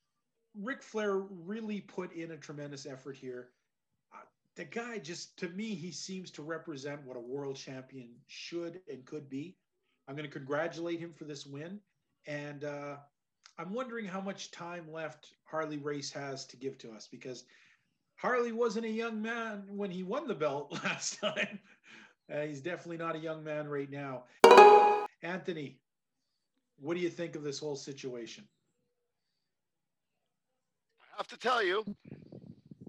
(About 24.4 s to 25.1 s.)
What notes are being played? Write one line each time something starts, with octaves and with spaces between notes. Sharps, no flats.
A#4
B4
G#4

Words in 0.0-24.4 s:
Ric Flair really put in a tremendous effort here. Uh, the guy just, to me, he seems to represent what a world champion should and could be. I'm going to congratulate him for this win. And uh, I'm wondering how much time left Harley Race has to give to us because Harley wasn't a young man when he won the belt last time. Uh, he's definitely not a young man right now.